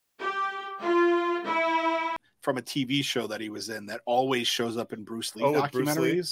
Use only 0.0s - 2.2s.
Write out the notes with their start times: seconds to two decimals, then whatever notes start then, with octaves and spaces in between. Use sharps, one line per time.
0.19 G4
0.80 F4
1.45 E4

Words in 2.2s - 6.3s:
from a TV show that he was in that always shows up in Bruce Lee oh, with Bruce Lee, documentaries.